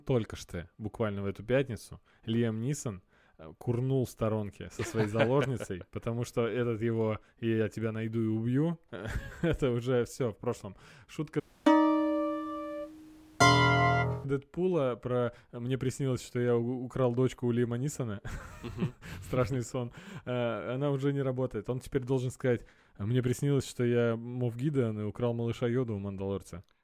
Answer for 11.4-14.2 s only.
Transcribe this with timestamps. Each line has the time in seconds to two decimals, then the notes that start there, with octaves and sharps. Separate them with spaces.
11.66 D#4 D5
13.40 E1 F5 B5 C6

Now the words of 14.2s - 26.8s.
Дэдпула про «мне приснилось, что я украл дочку у Лиама Нисона», страшный сон, э, она уже не работает. Он теперь должен сказать «мне приснилось, что я Мов Гидеон и украл малыша Йоду у Мандалорца».